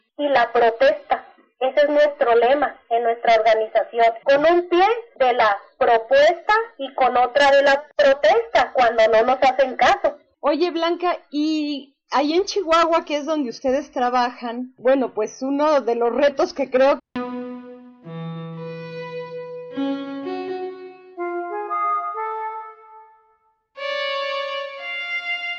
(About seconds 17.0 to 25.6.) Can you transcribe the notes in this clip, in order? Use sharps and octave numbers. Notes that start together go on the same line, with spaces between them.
B3
E3
B4
C#4
F#4
F4 F5
G#4
F5 D#6
A4
C#5 D5
F5